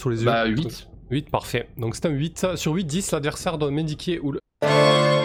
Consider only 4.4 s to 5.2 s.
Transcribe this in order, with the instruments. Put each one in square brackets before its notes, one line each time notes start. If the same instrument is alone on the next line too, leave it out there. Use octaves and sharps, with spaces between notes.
[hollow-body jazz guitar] D3 A3 D4 [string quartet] F4 C5 C#6 [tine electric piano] D5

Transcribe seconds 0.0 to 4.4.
Ah, sous les yeux. Bah 8. 8, parfait. Donc c'est un 8. Sur 8, 10, l'adversaire doit m'indiquer où.